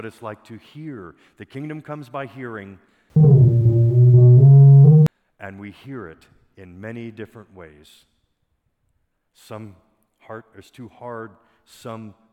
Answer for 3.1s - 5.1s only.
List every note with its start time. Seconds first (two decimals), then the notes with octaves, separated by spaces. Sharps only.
3.16 D#3
3.24 C#3
3.33 B2
3.41 A#2
3.65 A#2
3.89 B2
4.14 B2
4.37 C#3
4.84 D#3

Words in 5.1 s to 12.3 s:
and we hear it in many different ways. Some heart is too hard, some